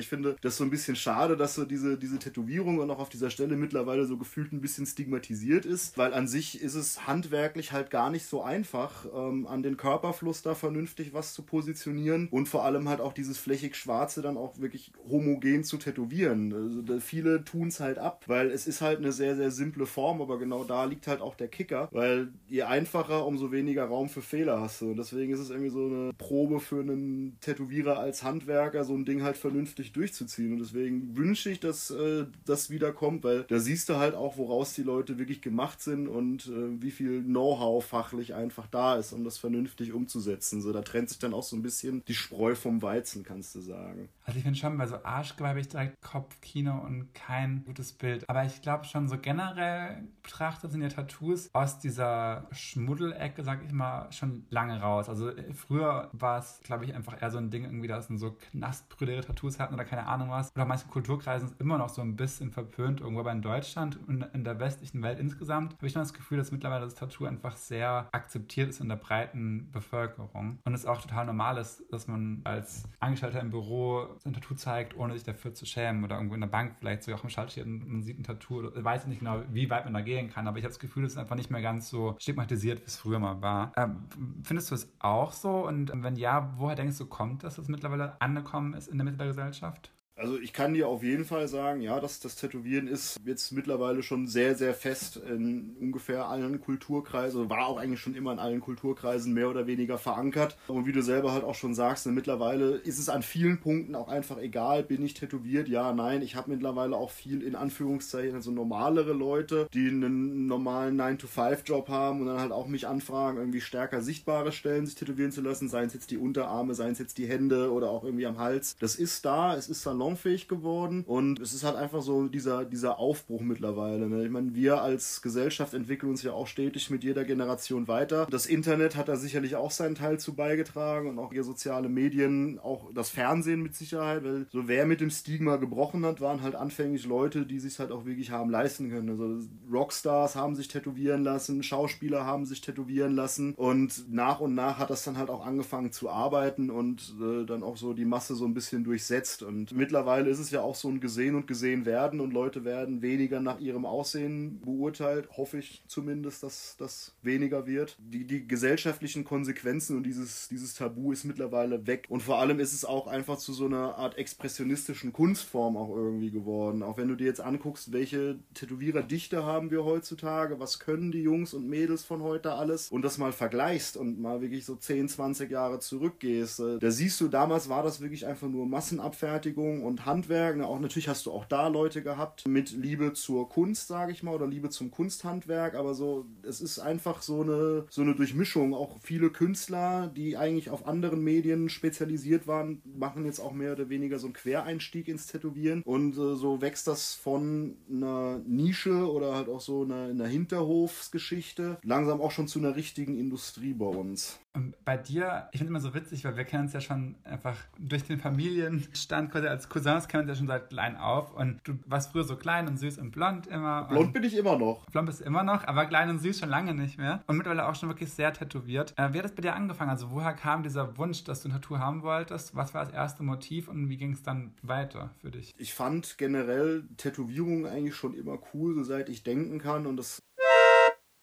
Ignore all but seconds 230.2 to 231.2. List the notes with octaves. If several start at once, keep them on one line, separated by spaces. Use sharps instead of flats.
A#4 C5 E5 A#5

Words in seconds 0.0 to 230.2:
Ich finde das so ein bisschen schade, dass so diese, diese Tätowierung und auch auf dieser Stelle mittlerweile so gefühlt ein bisschen stigmatisiert ist, weil an sich ist es handwerklich halt gar nicht so einfach, ähm, an den Körperfluss da vernünftig was zu positionieren und vor allem halt auch dieses flächig Schwarze dann auch wirklich homogen zu tätowieren. Also viele tun es halt ab, weil es ist halt eine sehr, sehr simple Form, aber genau da liegt halt auch der Kicker, weil je einfacher, umso weniger Raum für Fehler hast du. Deswegen ist es irgendwie so eine Probe für einen Tätowierer als Handwerker, so ein Ding halt vernünftig durchzuziehen. Und deswegen wünsche ich, dass äh, das wiederkommt, weil da siehst du halt auch, woraus die Leute wirklich gemacht sind und äh, wie viel Know-how fachlich einfach da ist, um das vernünftig umzusetzen. So, da trennt sich dann auch so ein bisschen die Spreu vom Weizen, kannst du sagen. Also ich finde schon, bei so Arschgeweih habe ich direkt Kopfkino und kein gutes Bild. Aber ich glaube schon, so generell betrachtet sind ja Tattoos aus dieser Schmuddelecke, sag ich mal, schon lange raus. Also früher war es, glaube ich, einfach eher so ein Ding irgendwie, dass so Knastbrüder Tattoos hatten oder keine Ahnung was. Oder manche Kulturkreisen ist immer noch so ein bisschen verpönt irgendwo. Aber in Deutschland und in der westlichen Welt insgesamt habe ich schon das Gefühl, dass mittlerweile das Tattoo einfach sehr akzeptiert ist in der breiten Bevölkerung. Und es auch total normal ist, dass man als Angestellter im Büro sein Tattoo zeigt, ohne sich dafür zu schämen. Oder irgendwo in der Bank vielleicht sogar auch im Schalter steht und man sieht ein Tattoo. Ich weiß nicht genau, wie weit man da gehen kann, aber ich habe das Gefühl, es ist einfach nicht mehr ganz so stigmatisiert, wie es früher mal war. Ähm, findest du es auch so? Und wenn ja, woher denkst du, kommt dass es mittlerweile angekommen ist in der Mitte der Gesellschaft? Also ich kann dir auf jeden Fall sagen, ja, dass das Tätowieren ist jetzt mittlerweile schon sehr, sehr fest in ungefähr allen Kulturkreisen, war auch eigentlich schon immer in allen Kulturkreisen mehr oder weniger verankert. Und wie du selber halt auch schon sagst, mittlerweile ist es an vielen Punkten auch einfach egal, bin ich tätowiert, ja, nein. Ich habe mittlerweile auch viel in Anführungszeichen, also normalere Leute, die einen normalen 9-to-5-Job haben und dann halt auch mich anfragen, irgendwie stärker sichtbare Stellen sich tätowieren zu lassen, seien es jetzt die Unterarme, seien es jetzt die Hände oder auch irgendwie am Hals. Das ist da, es ist salon salonfähig geworden und es ist halt einfach so dieser, dieser Aufbruch mittlerweile. Ne? Ich meine, wir als Gesellschaft entwickeln uns ja auch stetig mit jeder Generation weiter. Das Internet hat da sicherlich auch seinen Teil zu beigetragen und auch ihr soziale Medien, auch das Fernsehen mit Sicherheit, weil so wer mit dem Stigma gebrochen hat, waren halt anfänglich Leute, die sich halt auch wirklich haben leisten können. Also Rockstars haben sich tätowieren lassen, Schauspieler haben sich tätowieren lassen und nach und nach hat das dann halt auch angefangen zu arbeiten und äh, dann auch so die Masse so ein bisschen durchsetzt und mittlerweile mittlerweile ist es ja auch so ein Gesehen und Gesehen werden und Leute werden weniger nach ihrem Aussehen beurteilt. Hoffe ich zumindest, dass das weniger wird. Die, die gesellschaftlichen Konsequenzen und dieses, dieses Tabu ist mittlerweile weg. Und vor allem ist es auch einfach zu so einer Art expressionistischen Kunstform auch irgendwie geworden. Auch wenn du dir jetzt anguckst, welche Tätowiererdichte haben wir heutzutage, was können die Jungs und Mädels von heute alles und das mal vergleichst und mal wirklich so 10, 20 Jahre zurückgehst, äh, da siehst du, damals war das wirklich einfach nur Massenabfertigung und Handwerk. Auch natürlich hast du auch da Leute gehabt mit Liebe zur Kunst, sage ich mal, oder Liebe zum Kunsthandwerk. Aber so, es ist einfach so eine so eine Durchmischung. Auch viele Künstler, die eigentlich auf anderen Medien spezialisiert waren, machen jetzt auch mehr oder weniger so einen Quereinstieg ins Tätowieren. Und äh, so wächst das von einer Nische oder halt auch so einer, einer Hinterhofsgeschichte langsam auch schon zu einer richtigen Industrie bei uns. Und bei dir, ich finde immer so witzig, weil wir kennen uns ja schon einfach durch den Familienstand quasi als Cousins kennen uns ja schon seit klein auf und du warst früher so klein und süß und blond immer. Blond bin ich immer noch. Blond bist du immer noch, aber klein und süß schon lange nicht mehr und mittlerweile auch schon wirklich sehr tätowiert. Äh, wie hat das bei dir angefangen? Also woher kam dieser Wunsch, dass du ein Tattoo haben wolltest? Was war das erste Motiv und wie ging es dann weiter für dich? Ich fand generell Tätowierungen eigentlich schon immer cool, so seit ich denken kann und das